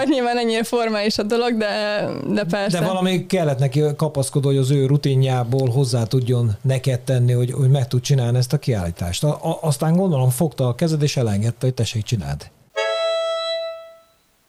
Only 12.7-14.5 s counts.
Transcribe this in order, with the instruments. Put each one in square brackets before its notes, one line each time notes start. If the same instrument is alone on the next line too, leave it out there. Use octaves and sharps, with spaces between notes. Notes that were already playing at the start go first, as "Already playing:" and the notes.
[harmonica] A4 C#5 E5